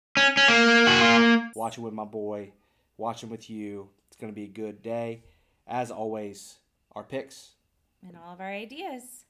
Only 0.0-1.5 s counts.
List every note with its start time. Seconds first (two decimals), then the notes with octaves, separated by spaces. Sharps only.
0.17 C#4
0.37 C#4
0.48 A#3
0.87 F#4
1.01 F4